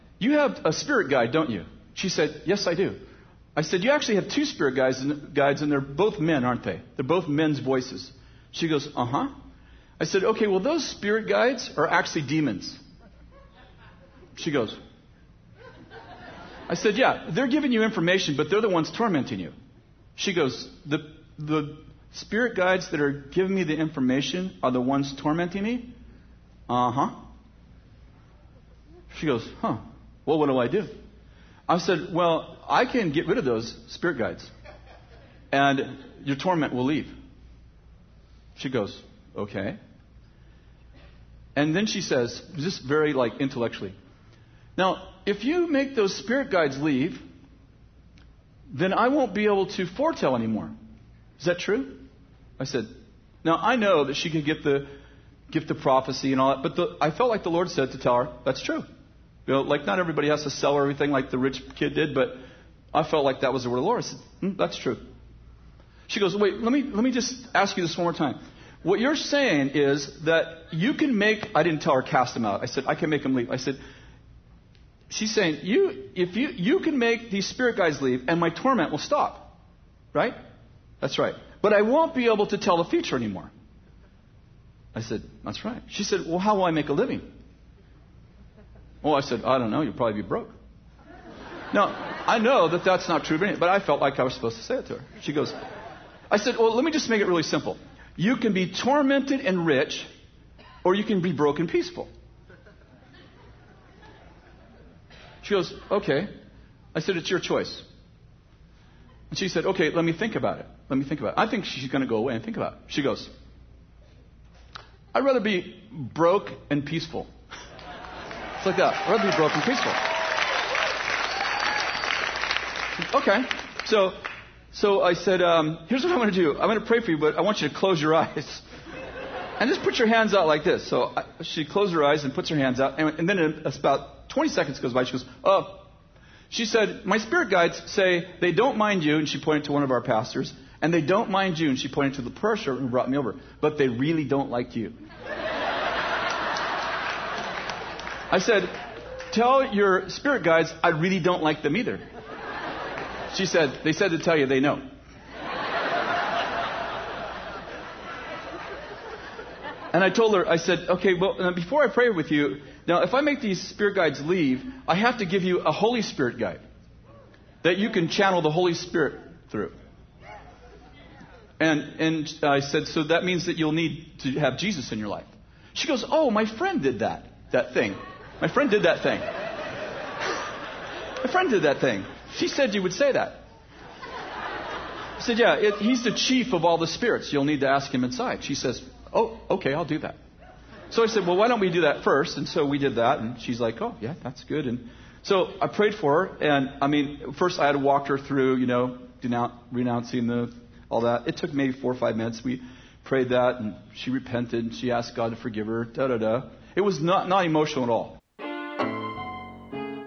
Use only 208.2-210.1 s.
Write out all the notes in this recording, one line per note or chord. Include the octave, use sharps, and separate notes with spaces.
D4 F4
A2 C4 E4 A4 C#5 C6 B6
F#1 F#5
C#3 A3 G#4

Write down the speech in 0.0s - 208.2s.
you have a spirit guide, don't you? She said, Yes, I do. I said, You actually have two spirit guides, guides, and they're both men, aren't they? They're both men's voices. She goes, Uh huh. I said, Okay, well, those spirit guides are actually demons. She goes, I said, Yeah, they're giving you information, but they're the ones tormenting you. She goes, The, the spirit guides that are giving me the information are the ones tormenting me? Uh huh. She goes, Huh. Well, what do I do? I said, Well, I can get rid of those spirit guides, and your torment will leave. She goes, Okay. And then she says, just very like intellectually, now, if you make those spirit guides leave, then I won't be able to foretell anymore. Is that true? I said, now I know that she could get the gift of prophecy and all that, but the, I felt like the Lord said to tell her, that's true. You know, like not everybody has to sell everything like the rich kid did, but I felt like that was the word of the Lord. I said, mm, that's true. She goes, wait, let me, let me just ask you this one more time. What you're saying is that you can make, I didn't tell her cast them out. I said, I can make them leave. I said, she's saying, you, if you, you can make these spirit guides leave and my torment will stop. Right? That's right. But I won't be able to tell the future anymore. I said, that's right. She said, well, how will I make a living? Well, I said, I don't know. You'll probably be broke. Now, I know that that's not true, but I felt like I was supposed to say it to her. She goes, I said, well, let me just make it really simple. You can be tormented and rich, or you can be broken peaceful. She goes, Okay. I said, It's your choice. And she said, Okay, let me think about it. Let me think about it. I think she's going to go away and think about it. She goes, I'd rather be broke and peaceful. It's like that. I'd be broke and peaceful. Okay. So, so I said, um, here's what I'm going to do. I'm going to pray for you, but I want you to close your eyes. And just put your hands out like this. So I, she closed her eyes and puts her hands out. And, and then it's about 20 seconds goes by. She goes, Oh. She said, My spirit guides say they don't mind you. And she pointed to one of our pastors. And they don't mind you. And she pointed to the servant who brought me over. But they really don't like you. I said, Tell your spirit guides I really don't like them either. She said, They said to tell you they know. And I told her, I said, okay, well, before I pray with you, now if I make these spirit guides leave, I have to give you a Holy Spirit guide that you can channel the Holy Spirit through. And, and I said, so that means that you'll need to have Jesus in your life. She goes, oh, my friend did that, that thing. My friend did that thing. my friend did that thing. She said you would say that. I said, yeah, it, he's the chief of all the spirits. You'll need to ask him inside. She says, Oh, okay, I'll do that. So I said, well, why don't we do that first? And so we did that, and she's like, oh, yeah, that's good. And so I prayed for her, and I mean, first I had to walk her through, you know, denounce, renouncing the all that. It took maybe four or five minutes. We prayed that, and she repented, and she asked God to forgive her. Da da da. It was not not emotional at all.